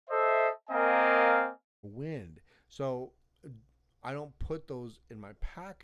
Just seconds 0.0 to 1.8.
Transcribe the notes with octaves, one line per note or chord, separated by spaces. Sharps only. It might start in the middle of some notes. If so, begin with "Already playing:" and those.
A4 C5 D#5 E5
A#3 C4 A#4 D#5 F5 G#5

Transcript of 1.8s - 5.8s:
wind. So, I don't put those in my pack